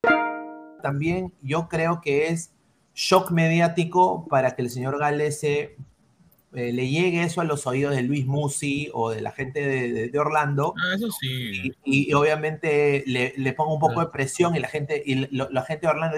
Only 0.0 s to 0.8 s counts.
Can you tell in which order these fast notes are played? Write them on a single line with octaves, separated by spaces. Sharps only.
A#4 F5 D#4